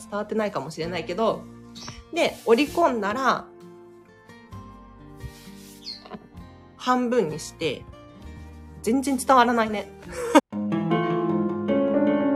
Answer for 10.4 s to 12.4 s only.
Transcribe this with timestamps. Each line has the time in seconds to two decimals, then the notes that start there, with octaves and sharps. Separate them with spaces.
10.52 G#2
10.72 E3
10.90 A3 F4
11.10 E3
11.29 G#2
11.49 G#2
11.68 A3 C#4
11.88 G#2
11.94 D4
12.07 A3
12.20 C#4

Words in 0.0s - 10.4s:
伝わってないかもしれないけど、で、折り込んだら、半分にして、全然伝わらないね。